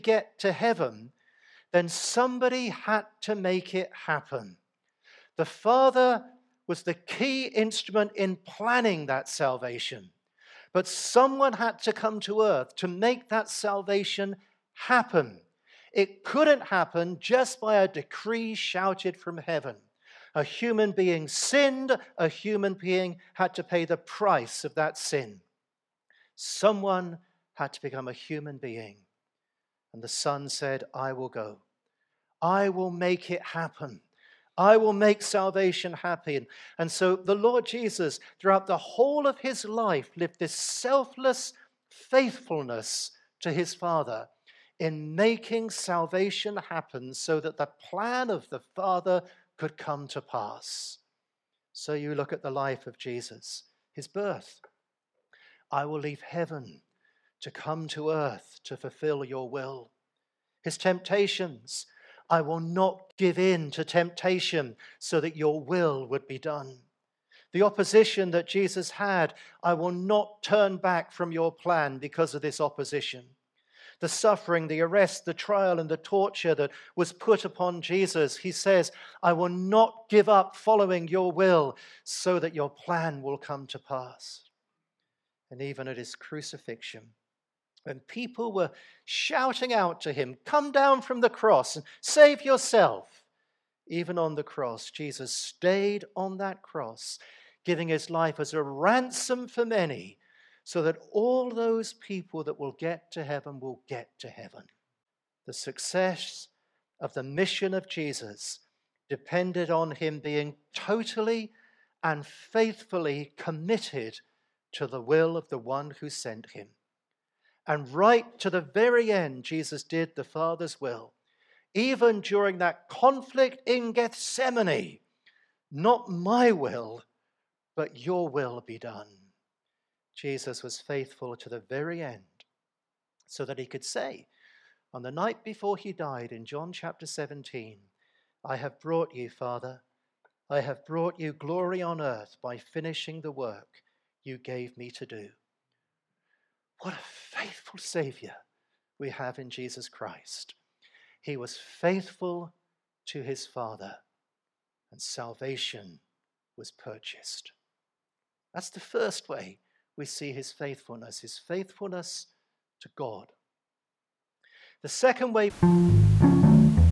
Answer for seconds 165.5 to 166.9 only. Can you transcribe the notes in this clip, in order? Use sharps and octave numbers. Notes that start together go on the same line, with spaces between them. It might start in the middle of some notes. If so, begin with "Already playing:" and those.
F3
G#1
F#1 F3 C#4
D2 D#3 F#3 A3
E2